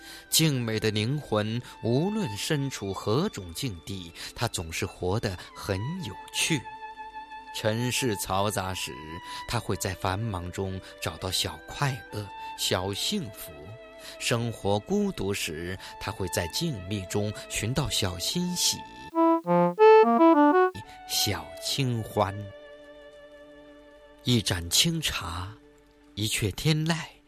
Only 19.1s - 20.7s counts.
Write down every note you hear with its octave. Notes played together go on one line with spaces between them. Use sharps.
E4
F3
A4
A#3
E4
D4
F#4